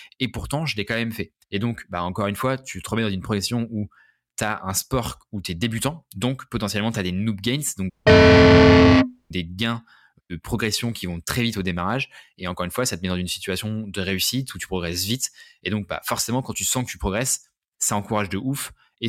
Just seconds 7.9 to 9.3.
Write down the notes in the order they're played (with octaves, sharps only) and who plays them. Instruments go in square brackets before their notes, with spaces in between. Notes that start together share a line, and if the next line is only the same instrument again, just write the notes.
[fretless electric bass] D#1 F#2 D#3 [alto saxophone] A3 [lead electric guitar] C4 D#5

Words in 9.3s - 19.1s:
des gains de progression qui vont très vite au démarrage. Et encore une fois, ça te met dans une situation de réussite où tu progresses vite. Et donc, bah, forcément, quand tu sens que tu progresses, ça encourage de ouf et